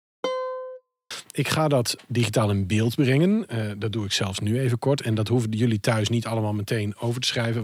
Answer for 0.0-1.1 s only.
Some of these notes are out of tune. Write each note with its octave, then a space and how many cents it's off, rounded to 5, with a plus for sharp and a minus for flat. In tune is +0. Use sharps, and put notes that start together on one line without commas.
C5 -30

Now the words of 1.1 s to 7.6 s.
Ik ga dat digitaal in beeld brengen. Eh, dat doe ik zelfs nu even kort. En dat hoeven jullie thuis niet allemaal meteen over te schrijven.